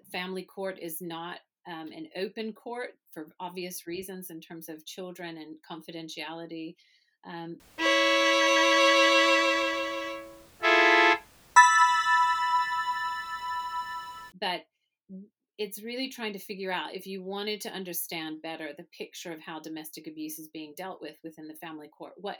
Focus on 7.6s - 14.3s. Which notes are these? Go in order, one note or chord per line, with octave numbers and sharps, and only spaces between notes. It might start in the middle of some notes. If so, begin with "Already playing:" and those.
E4 C#5
E4 F4 G#4 A4 E5
B5 E6 A6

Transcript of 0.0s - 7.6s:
Family court is not um, an open court for obvious reasons in terms of children and confidentiality. Um,